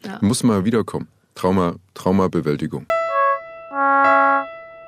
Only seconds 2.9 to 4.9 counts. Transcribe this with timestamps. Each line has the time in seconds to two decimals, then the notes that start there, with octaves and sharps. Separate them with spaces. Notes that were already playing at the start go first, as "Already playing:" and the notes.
Already playing: E5
3.11 C#5
3.74 C#4
4.04 E5